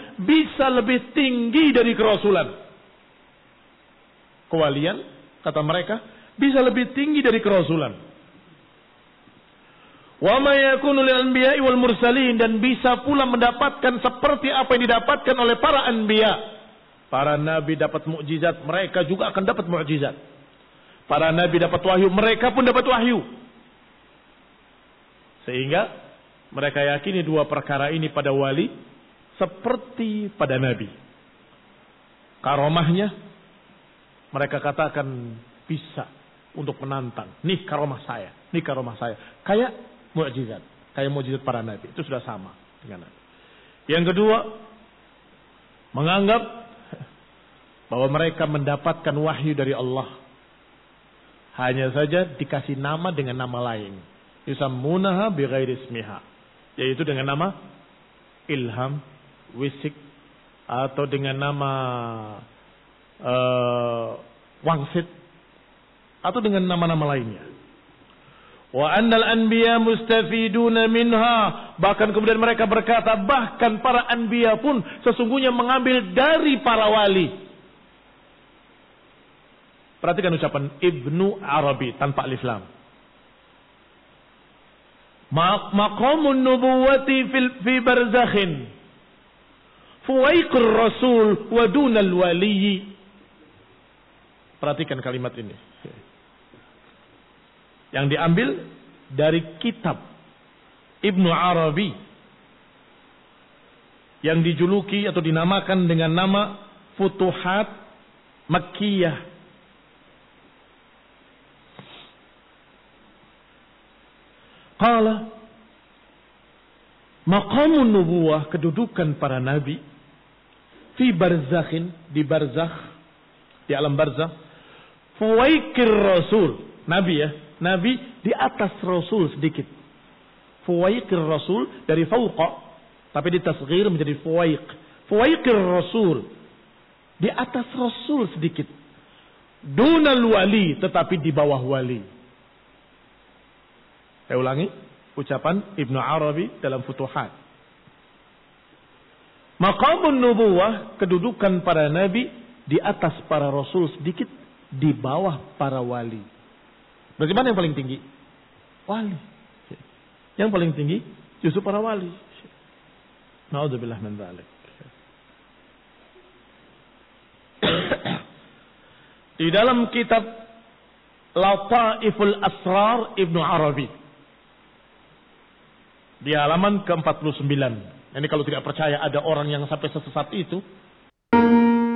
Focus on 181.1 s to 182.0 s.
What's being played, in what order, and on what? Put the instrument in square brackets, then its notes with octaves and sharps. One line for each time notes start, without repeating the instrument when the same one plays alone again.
[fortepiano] A#3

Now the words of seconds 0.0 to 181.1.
bisa lebih tinggi dari kerasulan. Kewalian, kata mereka, bisa lebih tinggi dari kerasulan. Wa ma yakunu lil anbiya'i wal mursalin dan bisa pula mendapatkan seperti apa yang didapatkan oleh para anbiya. Para nabi dapat mukjizat, mereka juga akan dapat mukjizat. Para nabi dapat wahyu, mereka pun dapat wahyu. Sehingga mereka yakini dua perkara ini pada wali seperti pada nabi. Karomahnya mereka katakan bisa untuk menantang. Nih karomah saya, nih karomah saya. Kayak mukjizat, kayak mukjizat para nabi. Itu sudah sama dengan nabi. Yang kedua, menganggap bahwa mereka mendapatkan wahyu dari Allah hanya saja dikasih nama dengan nama lain. Yusammunaha bighairi ismiha. Yaitu dengan nama ilham, wisik, atau dengan nama uh, wangsit, atau dengan nama-nama lainnya. Wa annal anbiya mustafiduna minha. Bahkan kemudian mereka berkata, bahkan para anbiya pun sesungguhnya mengambil dari para wali. Perhatikan ucapan Ibnu Arabi tanpa alif lam. Maqamun nubuwati fi barzakhin. Fuwaiqur rasul wa dunal waliyi. Perhatikan kalimat ini yang diambil dari kitab Ibnu Arabi yang dijuluki atau dinamakan dengan nama Futuhat Makkiyah. Qala maqamun nubuwah kedudukan para nabi fi barzakhin di barzakh di alam barzakh fuwaikir rasul nabi ya Nabi di atas Rasul sedikit. Fuwaikir Rasul dari fauqa. Tapi di tasghir menjadi fuwaik. Fuwaikir Rasul. Di atas Rasul sedikit. Dunal wali tetapi di bawah wali. Saya ulangi ucapan Ibnu Arabi dalam Futuhat. Maqamun nubuwah kedudukan para nabi di atas para rasul sedikit di bawah para wali. Berarti mana yang paling tinggi? Wali. Yang paling tinggi justru para wali. Naudzubillah min dzalik. Di dalam kitab Lataiful Asrar Ibnu Arabi. Di halaman ke-49. Ini kalau tidak percaya ada orang yang sampai sesat itu